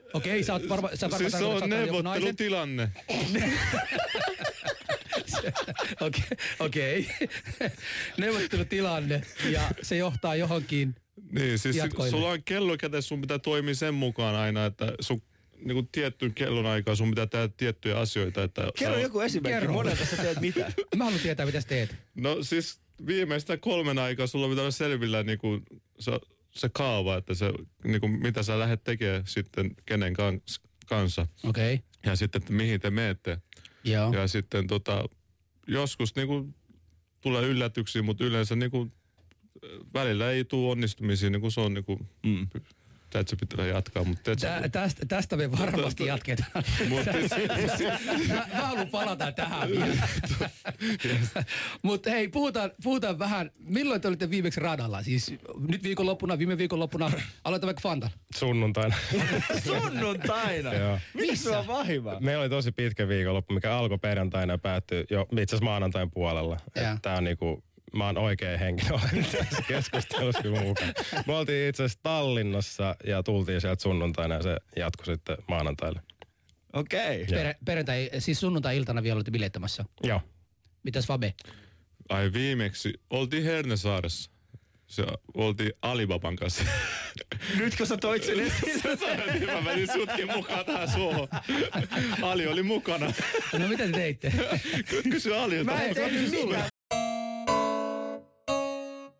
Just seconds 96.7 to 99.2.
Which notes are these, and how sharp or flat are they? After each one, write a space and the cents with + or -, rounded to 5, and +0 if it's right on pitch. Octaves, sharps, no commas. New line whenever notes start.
A#3 +0 E5 +0
A3 +0 C#4 +30 B4 +25
C#4 -10 D#5 +0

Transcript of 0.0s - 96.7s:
Okei, sä oot varma, sä varma Siis se on neuvottelutilanne. Okei, okei. Neuvottelutilanne ja se johtaa johonkin. Niin, siis Jatkoille. sulla on kello käteen, sun pitää toimia sen mukaan aina, että sun niin kuin tiettyyn kellon aikaan sun pitää tehdä tiettyjä asioita. Että Kerro sä- joku esimerkki, Kerro. monelta sä teet mitä? Mä haluan tietää, mitä sä teet. No siis viimeistä kolmen aikaa sulla pitää olla selvillä niin kuin se, se kaava, että se, niin kuin mitä sä lähdet tekemään sitten kenen kans, kanssa. Okei, okay. Ja sitten, että mihin te menette. joo. Ja sitten tota, joskus niin kuin, tulee yllätyksiä, mutta yleensä niin kuin, välillä ei tule onnistumisia, niin kuin se on niin kuin, mm. Se pitää jatkaa. Mutta Tä, tästä, tästä me varmasti jatketaan. Mutta mä, mä haluan palata tähän vielä. Mutta hei, puhutaan, puhutaan vähän, milloin te olitte viimeksi radalla? Siis nyt viikonloppuna, viime viikonloppuna, aloitetaan vaikka Fantan. Sunnuntaina. Sunnuntaina. Se on vahiva? Meillä oli tosi pitkä viikonloppu, mikä alkoi perjantaina ja päättyi jo itse asiassa maanantain puolella. Tää on niinku, mä oon oikea henkilö tässä keskustelussa kyllä mukaan. Me oltiin itse asiassa Tallinnassa ja tultiin sieltä sunnuntaina ja se jatkui sitten maanantaille. Okei. Okay. Per, perjantai, siis sunnuntai-iltana vielä olitte bilettämässä. Joo. Mitäs Fabe? ai viimeksi oltiin Hernesaaressa. Se oltiin Alibaban kanssa. Nyt kun sä toit sen esiin. Niin mä menin sutkin mukaan tähän suohon. Ali oli mukana. No mitä te teitte? Kysy Alilta. Mä en tehnyt mitään.